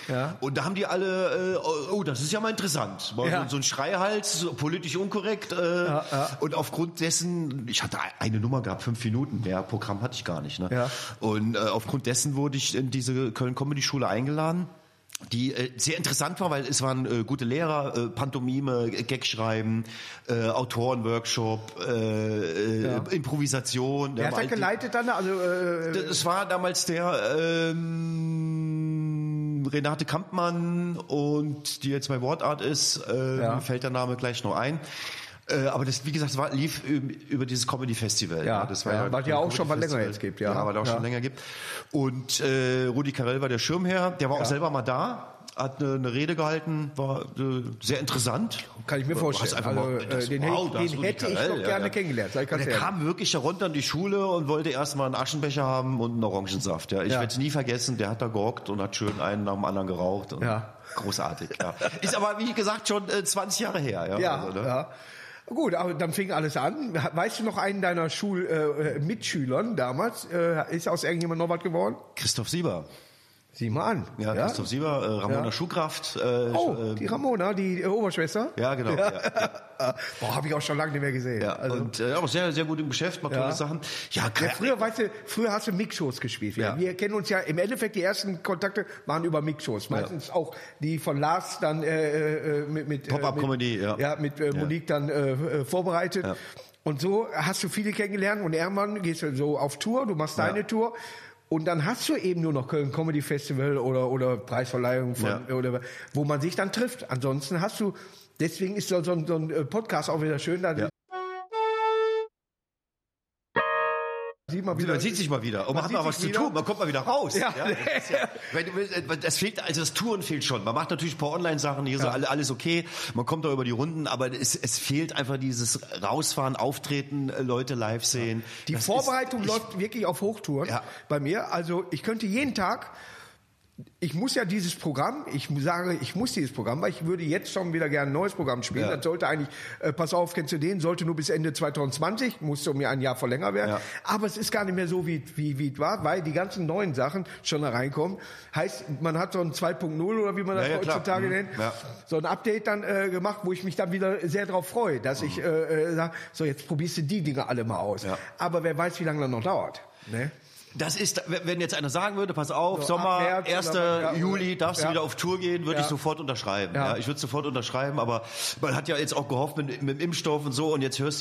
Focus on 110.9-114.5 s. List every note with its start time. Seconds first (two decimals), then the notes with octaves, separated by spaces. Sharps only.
111.12 F#4
111.53 A4
113.56 A#4 C#5 D#5 C6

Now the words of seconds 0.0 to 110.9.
Ja. Und da haben die alle, äh, oh, das ist ja mal interessant. Mal Ja. so, ein Schreihals, so politisch unkorrekt. Äh, ja. Und aufgrund dessen, ich hatte eine Nummer gehabt, fünf Minuten, mehr Programm hatte ich gar nicht. Ne? Ja. Und äh, aufgrund dessen wurde ich in diese Köln Comedy Schule eingeladen. die äh, sehr interessant war, weil es waren äh, gute Lehrer, äh, Pantomime, Gag schreiben, äh, Autorenworkshop, äh, Ja. äh, Improvisation. Wer hat war halt- geleitet dann? Also, äh, Das war damals der ähm, Renate Kampmann und die jetzt bei Wortart ist, äh, Ja. fällt der Name gleich noch ein. Äh, aber das, wie gesagt, war, lief über dieses Comedy Festival. Ja, das war ja, ja ein auch schon mal länger jetzt gibt, ja. Ja, weil auch Ja. schon länger gibt. Und äh, Rudi Carell war der Schirmherr, der war auch selber mal da, hat eine, eine Rede gehalten, war äh, sehr interessant. Kann ich mir vorstellen. Also, mal- das- äh, den wow, den Rudi hätte ich Carell, doch gerne kennengelernt, sag ich ganz Und er ehrlich. kam wirklich da runter in die Schule und wollte erstmal einen Aschenbecher haben und einen Orangensaft. Ja, ich Ja. werde es nie vergessen. Der hat da gehockt und hat schön einen nach dem anderen geraucht. Ja. Großartig. Ja. Ist aber wie gesagt schon äh, 20 Jahre her. Ja. Ja, Also, ne? ja. Gut, aber dann fing alles an. Weißt du noch einen deiner Schul-Mitschülern äh, Mitschülern damals? Äh, ist aus irgendjemand noch was geworden? Christoph Sieber. Sieh mal an. Ja, Christoph Sieber, äh, Ramona Ja. Schuhkraft. Äh, Oh, äh, die Ramona, die äh, Oberschwester? Ja, genau. Ja. Ja, Boah, habe ich auch schon lange nicht mehr gesehen. ja. Also, und äh, auch sehr, sehr gut im Geschäft, macht Ja. tolle Sachen. Ja, ja, früher, weißt du, früher hast du Mixshows gespielt. Wir, Ja. wir kennen uns ja, im Endeffekt die ersten Kontakte waren über Mixshows. Meistens auch die von Lars dann äh, äh, mit, mit Pop-up äh, mit- Comedy, ja. ja, mit äh, Ja. Monique dann äh, äh, vorbereitet. Ja. Und so hast du viele kennengelernt und irgendwann gehst du so auf Tour, du machst Ja. deine Tour. Und dann hast du eben nur noch Köln Comedy Festival oder, oder Preisverleihung von, Ja. oder, wo man sich dann trifft. Ansonsten hast du, deswegen ist so, so, ein- so ein äh, Podcast auch wieder schön, da Ja.